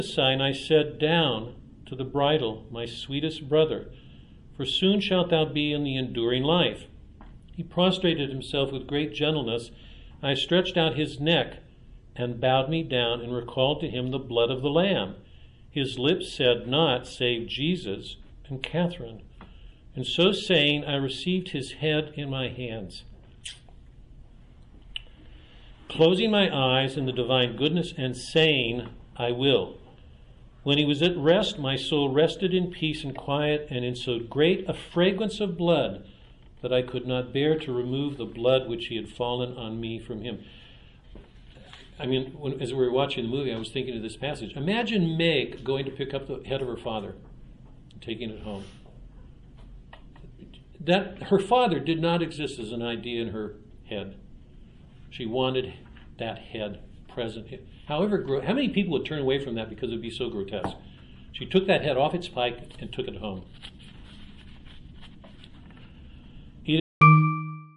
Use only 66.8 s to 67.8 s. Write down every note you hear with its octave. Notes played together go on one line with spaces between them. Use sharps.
D#3 D6 D7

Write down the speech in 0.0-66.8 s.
the sign, I said, Down to the bridal, my sweetest brother, for soon shalt thou be in the enduring life. He prostrated himself with great gentleness. I stretched out his neck and bowed me down and recalled to him the blood of the Lamb. His lips said not, save Jesus and Catherine. And so saying, I received his head in my hands. Closing my eyes in the divine goodness and saying, I will. When he was at rest, my soul rested in peace and quiet, and in so great a fragrance of blood that I could not bear to remove the blood which he had fallen on me from him. I mean, when, as we were watching the movie, I was thinking of this passage. Imagine Meg going to pick up the head of her father, and taking it home that her father did not exist as an idea in her head. She wanted that head present. However, how many people would turn away from that because it would be so grotesque? She took that head off its pike and took it home. It